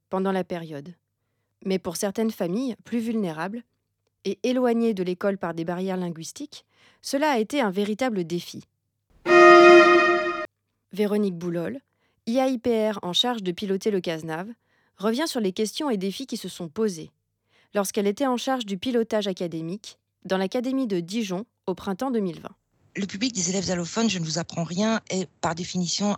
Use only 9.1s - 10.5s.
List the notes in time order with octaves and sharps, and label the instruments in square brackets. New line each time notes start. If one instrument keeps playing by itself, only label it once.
[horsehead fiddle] F4 D#5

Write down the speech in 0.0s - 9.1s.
pendant la période. Mais pour certaines familles plus vulnérables, et éloignés de l'école par des barrières linguistiques, cela a été un véritable défi.